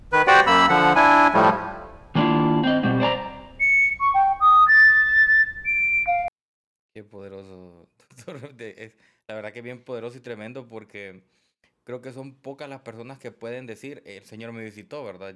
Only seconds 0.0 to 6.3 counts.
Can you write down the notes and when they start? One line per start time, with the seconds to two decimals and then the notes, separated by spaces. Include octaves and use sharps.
0.13 D#3 B4
0.27 F#4 G4 C5 D5 F#5 G5
0.47 F#2 A#3 B5 E6
0.70 D3 F3 F#5
0.96 D4 E4 G#5
1.34 A2 F3 G3 A3
2.15 D#3 A#3 D4 E4 F4
2.64 C4 D#5
2.83 B2 G3 C4
3.00 C5 D5 A5 A#5
3.61 C#7
4.01 C#6
4.14 G5
4.41 D#6
4.68 A6
5.66 D7
6.07 F5